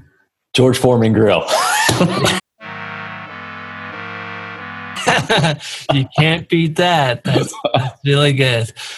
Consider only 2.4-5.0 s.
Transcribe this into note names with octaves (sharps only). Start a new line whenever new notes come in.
G#2 D#3 F#3 A3 A#4
G2 E3 G#3 B3 A4
G#2 F3 A3 A#4
G2 E3 G#3 B3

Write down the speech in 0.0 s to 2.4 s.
George Foreman Grill.